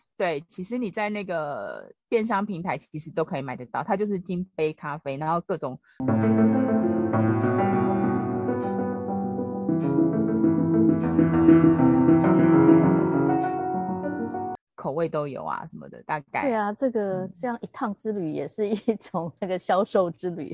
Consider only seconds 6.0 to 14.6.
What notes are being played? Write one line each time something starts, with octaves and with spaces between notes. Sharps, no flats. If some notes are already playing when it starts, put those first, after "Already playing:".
Already playing: C3
A2
A3
A3
C4
A3
F3
F3
A2
B2
B2
G3
B2
G3
B2
B2
B2
B3
G3
B3
B3
G3
B2
B3
G3
E3
C#3
E3
A3
A3
E3
E3
A3
E3
E2
E3
E2
E3
E3
C3
C3
E3
F#2
E3
C#3
E3
F#2
F#2
C#3
F#4
F#4
F#4
F#3
F#3
D4
A#3
F#4